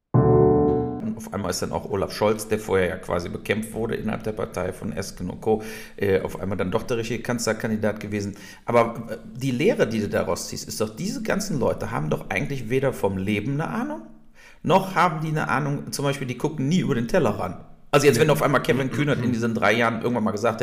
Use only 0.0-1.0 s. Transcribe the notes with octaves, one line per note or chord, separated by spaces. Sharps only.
E1 D2 D3 F#3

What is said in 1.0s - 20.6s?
Und auf einmal ist dann auch Olaf Scholz, der vorher ja quasi bekämpft wurde innerhalb der Partei von Esken und Co., äh, auf einmal dann doch der richtige Kanzlerkandidat gewesen. Aber äh, die Lehre, die du daraus ziehst, ist doch, diese ganzen Leute haben doch eigentlich weder vom Leben eine Ahnung, noch haben die eine Ahnung, zum Beispiel, die gucken nie über den Teller ran. Also jetzt, wenn du auf einmal Kevin Kühnert in diesen drei Jahren irgendwann mal gesagt